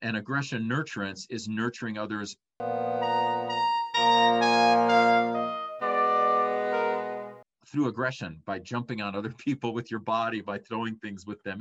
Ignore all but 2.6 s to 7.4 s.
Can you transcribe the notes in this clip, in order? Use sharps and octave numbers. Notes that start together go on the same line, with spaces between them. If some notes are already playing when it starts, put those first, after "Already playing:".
Already playing: A#2 F3 B3
A#5
A#5
A#2 F3 A#3 A#5
G#5
F5
D#5
B2 G#3 B3 D5
A#4